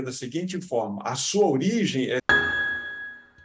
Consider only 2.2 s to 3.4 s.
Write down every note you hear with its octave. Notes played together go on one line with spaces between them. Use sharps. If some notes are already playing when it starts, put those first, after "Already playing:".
G#6